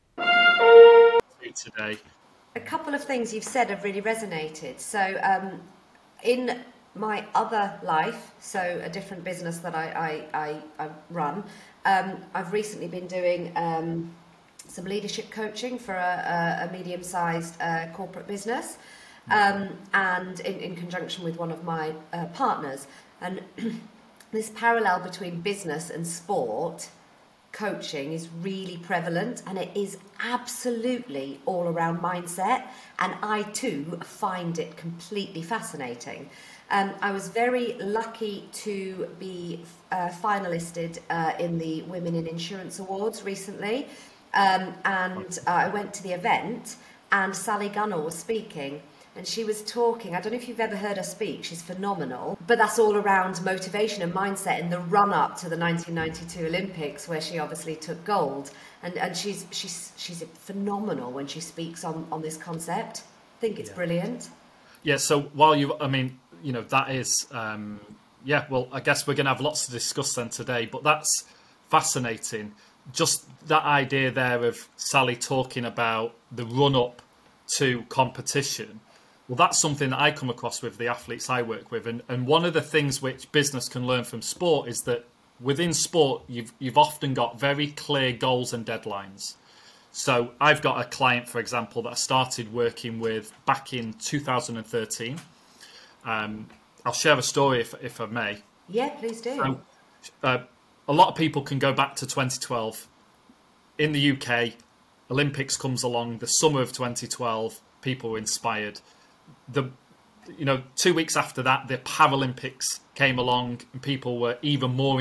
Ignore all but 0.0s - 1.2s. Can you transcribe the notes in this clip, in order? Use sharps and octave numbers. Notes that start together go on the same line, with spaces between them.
F5
A#4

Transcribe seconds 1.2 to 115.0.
to today. A couple of things you've said have really resonated. So, um, in my other life, so a different business that I, I, I, I run, um, I've recently been doing um, some leadership coaching for a, a, a medium sized uh, corporate business um, and in, in conjunction with one of my uh, partners. And this parallel between business and sport coaching is really prevalent and it is absolutely all around mindset. And I too find it completely fascinating. Um, I was very lucky to be uh, finalisted uh, in the Women in Insurance Awards recently. Um, and uh, I went to the event, and Sally Gunnell was speaking. And she was talking. I don't know if you've ever heard her speak. She's phenomenal. But that's all around motivation and mindset in the run up to the 1992 Olympics, where she obviously took gold. And, and she's, she's, she's phenomenal when she speaks on, on this concept. I think it's yeah. brilliant. Yeah, so while you, I mean, you know that is um, yeah. Well, I guess we're going to have lots to discuss then today, but that's fascinating. Just that idea there of Sally talking about the run up to competition. Well, that's something that I come across with the athletes I work with, and, and one of the things which business can learn from sport is that within sport you've you've often got very clear goals and deadlines. So I've got a client, for example, that I started working with back in 2013 um, I'll share a story if, if I may. Yeah, please do. So, uh, a lot of people can go back to 2012. In the UK, Olympics comes along, the summer of 2012, people were inspired. The you know, two weeks after that, the Paralympics came along, and people were even more